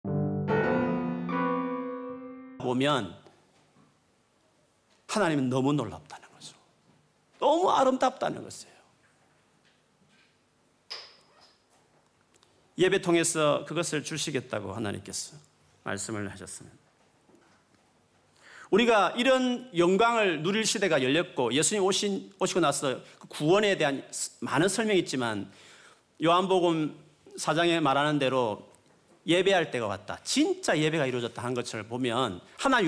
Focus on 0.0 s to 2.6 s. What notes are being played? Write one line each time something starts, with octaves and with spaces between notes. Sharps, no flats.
G2 D3
D1 G1 A4
F3 B3
C4 B4 C#6 D6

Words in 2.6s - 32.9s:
보면, 하나님은 너무 놀랍다는 너무 아름답다는 것이에요. 예배 통해서 그것을 주시겠다고 하나님께서 말씀을 하셨습니다. 우리가 이런 영광을 누릴 시대가 열렸고 예수님 오신, 오시고 나서 그 구원에 대한 많은 설명이 있지만 요한복음 사장에 말하는 대로 예배할 때가 왔다. 진짜 예배가 이루어졌다 한 것을 보면 하나님